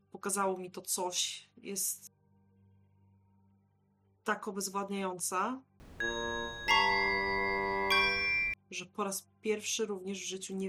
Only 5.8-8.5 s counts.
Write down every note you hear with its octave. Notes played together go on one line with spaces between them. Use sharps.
A#2 G#6
G2 A5 A#5 C#6 B6 C7
C#6 G6 D7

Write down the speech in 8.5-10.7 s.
że po raz pierwszy również w życiu nie